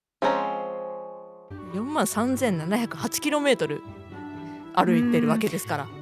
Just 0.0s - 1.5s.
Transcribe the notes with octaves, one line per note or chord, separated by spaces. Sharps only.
F3 G#3 C4 C#4 A#5